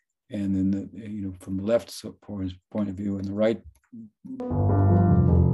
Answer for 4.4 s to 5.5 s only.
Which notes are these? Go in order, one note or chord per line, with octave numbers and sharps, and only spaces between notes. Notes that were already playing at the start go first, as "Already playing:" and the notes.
Already playing: B3
G1
G2
F3
F1
F1